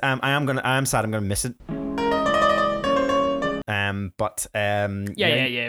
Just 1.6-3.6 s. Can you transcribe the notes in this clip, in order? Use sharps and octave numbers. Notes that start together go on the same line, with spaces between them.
E3 G#3 C#4
A#4
D#5
C#3 E3 G#3 D5
D#5
D5
D#5
D5
E3 G3 A#3 C#4 C#5
C5
C#5
C#3 F3 G#3 D5